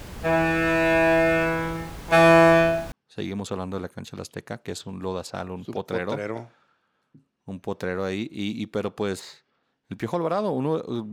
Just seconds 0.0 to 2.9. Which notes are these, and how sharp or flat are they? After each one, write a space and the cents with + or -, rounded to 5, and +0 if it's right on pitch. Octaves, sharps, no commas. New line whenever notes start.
E3 -10
E3 +10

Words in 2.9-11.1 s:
Seguimos hablando de la cancha del Azteca, que es un lodazal, un Su potrero, un potrero ahí. Y, y- pero pues, el Piojo Alvarado, uno, eh,